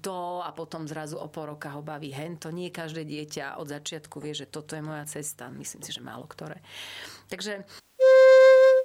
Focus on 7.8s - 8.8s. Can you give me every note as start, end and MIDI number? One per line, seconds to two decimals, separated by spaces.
8.00 8.78 72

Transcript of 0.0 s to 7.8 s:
to a potom zrazu o pol roka ho baví hento. Nie každé dieťa od začiatku vie, že toto je moja cesta. Myslím si, že málo ktoré. Takže